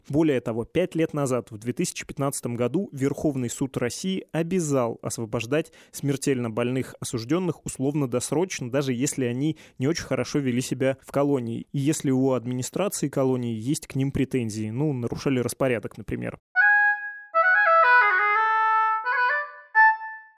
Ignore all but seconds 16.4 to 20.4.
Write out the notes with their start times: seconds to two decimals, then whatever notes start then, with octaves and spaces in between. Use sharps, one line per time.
16.56 F#5
16.61 G#5
17.35 E5
17.43 F#5
17.55 G#5
17.66 E5
17.83 B4
18.01 G#4
18.10 F#4
18.19 G#4
18.36 A4
19.05 B4
19.13 C#5
19.17 B4
19.29 D5
19.75 A5